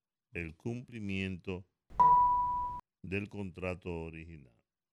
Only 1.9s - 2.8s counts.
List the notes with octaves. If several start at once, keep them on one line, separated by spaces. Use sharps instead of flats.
B5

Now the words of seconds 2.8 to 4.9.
del contrato original.